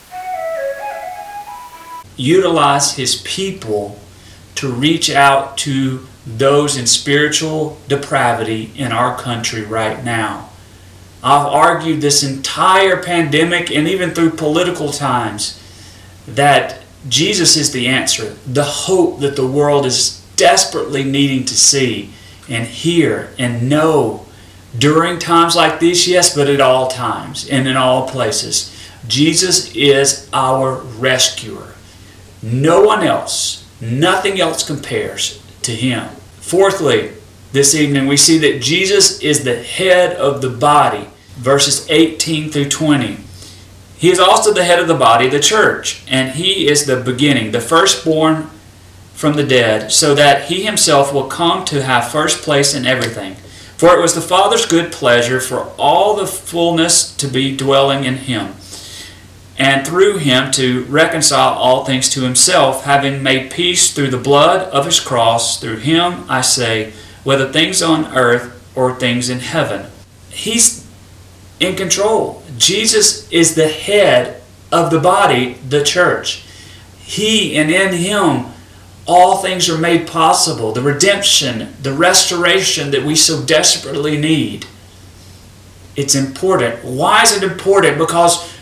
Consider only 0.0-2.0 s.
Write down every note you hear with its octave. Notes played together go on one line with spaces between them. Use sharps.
F#5
E5
C#5
G#5
E5
F#5
G#5
G#5
B5
B5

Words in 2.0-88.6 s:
utilize His people to reach out to those in spiritual depravity in our country right now. I've argued this entire pandemic and even through political times that Jesus is the answer, the hope that the world is desperately needing to see and hear and know during times like these, yes, but at all times and in all places. Jesus is our rescuer. No one else, nothing else compares to him. Fourthly, this evening we see that Jesus is the head of the body, verses 18 through 20. He is also the head of the body, the church, and he is the beginning, the firstborn from the dead, so that he himself will come to have first place in everything. For it was the Father's good pleasure for all the fullness to be dwelling in him and through him to reconcile all things to himself, having made peace through the blood of his cross. Through him, I say, whether things on earth or things in heaven. He's in control. Jesus is the head of the body, the church. He and in him, all things are made possible. The redemption, the restoration that we so desperately need. It's important. Why is it important? Because